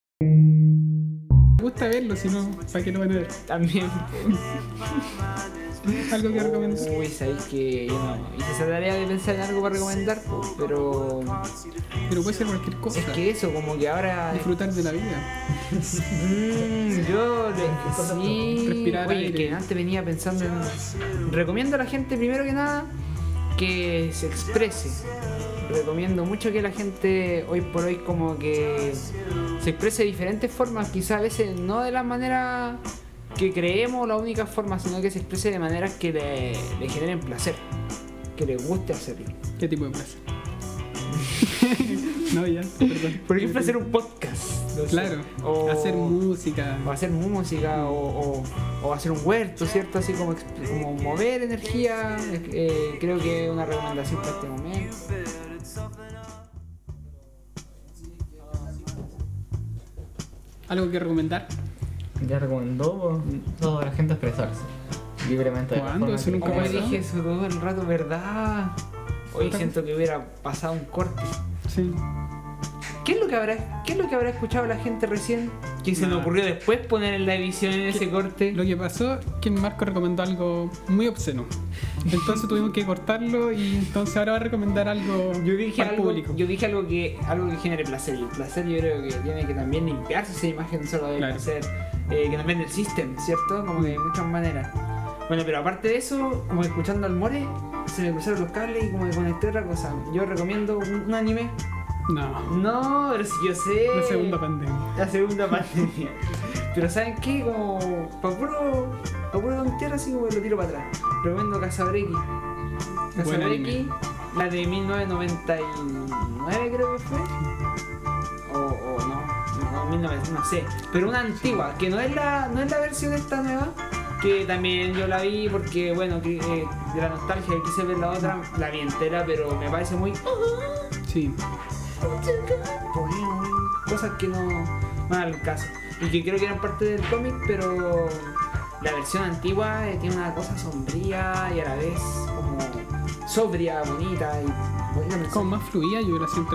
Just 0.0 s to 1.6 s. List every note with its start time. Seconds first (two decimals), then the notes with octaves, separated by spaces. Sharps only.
0.21 D#3
1.31 C2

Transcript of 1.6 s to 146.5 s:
gusta verlo, si no, ¿para qué lo van a ver? También. Algo que recomiendo. Uy, sabéis que yo no hice esa tarea de pensar en algo para recomendar, pero. Pero puede ser cualquier cosa. Es que eso, como que ahora. Disfrutar de la vida. Mm, yo le- sí. Respirar Oye, aire. que antes venía pensando en. Recomiendo a la gente, primero que nada, que se exprese. Recomiendo mucho que la gente hoy por hoy como que se exprese de diferentes formas, quizás a veces no de la manera que creemos la única forma, sino que se exprese de maneras que le, le generen placer, que le guste hacerlo. ¿Qué tipo de placer? no, ya, perdón. Por ejemplo, hacer un podcast. no sé, Claro, o- hacer música. o hacer música o, o- o hacer un huerto, ¿cierto? Así como, como mover energía, eh, creo que es una recomendación para este momento. ¿Algo que recomendar? Ya recomendó toda la gente expresarse libremente. de la ¿Cuándo? Eso nunca pasó. dije eso todo el rato, ¿verdad? Hoy siento que hubiera pasado un corte. Sí. ¿Qué es lo que habrá, qué es lo que habrá escuchado la gente recién? Que se me ocurrió después poner en la edición en ese corte. Lo que pasó es que Marco recomendó algo muy obsceno. Entonces tuvimos que cortarlo y entonces ahora va a recomendar algo Yo dije para el algo, público. yo dije algo que algo que genere placer y el placer yo creo que tiene que también limpiarse esa imagen solo del Claro. placer eh, que nos vende el system, ¿cierto? Como que de muchas maneras. Bueno, pero aparte de eso, como escuchando al More, se me cruzaron los cables y como que conecté otra cosa. Yo recomiendo un, un anime. No, No, pero si yo sé. la segunda pandemia. La segunda pandemia. Pero ¿saben qué? Como para puro, pa' puro tontear así como que lo tiro para atrás. Recomiendo Casabreki, anime. la de 1999 creo que fue. O, o no, no, 1900, no sé. Pero una antigua, que no es la, no es la versión esta nueva. Que también yo la vi porque, bueno, que, eh, de la nostalgia quise ver la otra, la vi entera, pero me parece muy Sí. Cosas que no van al caso y que creo que eran parte del cómic pero la versión antigua eh, tiene una cosa sombría y a la vez como sobria, bonita y buena. Como más fluida, yo la siento